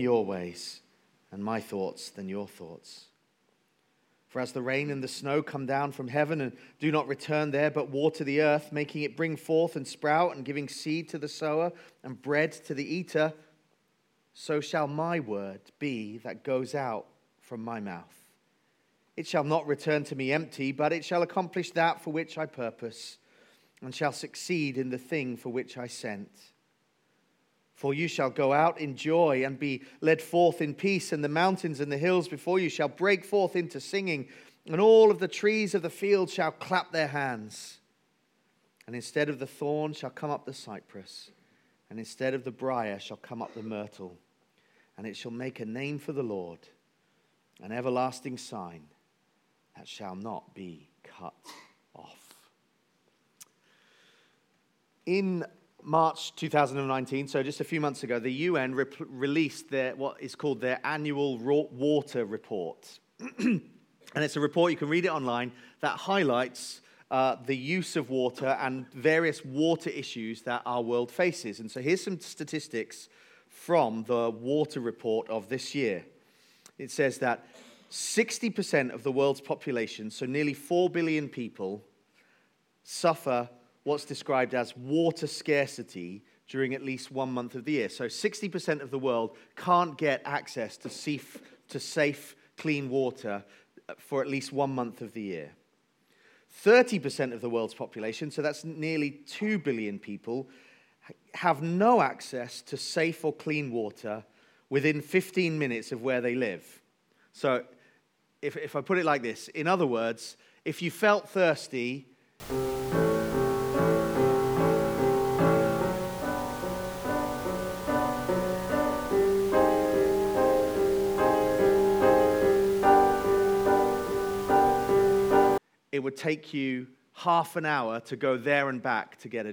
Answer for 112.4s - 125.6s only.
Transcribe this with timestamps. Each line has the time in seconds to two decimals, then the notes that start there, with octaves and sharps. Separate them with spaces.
112.50 C3
112.92 E3 A3 C#4
113.32 C3
113.74 E3 A3 C#4
114.15 C3
114.57 E3 A3 C#4
114.98 C3
115.39 E3 A3 C#4
115.81 F#3
116.21 B3 D4
116.62 F#3
117.05 B3 D4
117.45 F#3
117.87 B3 D4
118.29 F#3
118.69 B3 D4
119.11 G3
119.52 C4 D#4 G#4 C5
119.93 G3
120.35 C4 D#4 G#4 C5
120.76 G3
121.18 C4 D#4 G#4 C5
121.59 G3
122.00 C4 D#4 G#4 C5
122.42 G3
122.83 B3 D4 G4 A#4
123.24 G3
123.65 B3 D4 G4 A#4
124.07 G3
124.48 B3 D4 G4 A#4
124.89 G3
125.30 B3 D4 G4 A#4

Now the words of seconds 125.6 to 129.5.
it would take you half an hour to go there and back to get a